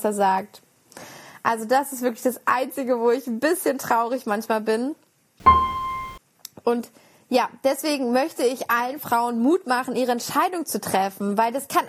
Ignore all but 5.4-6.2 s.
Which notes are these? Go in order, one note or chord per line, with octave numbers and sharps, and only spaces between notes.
C6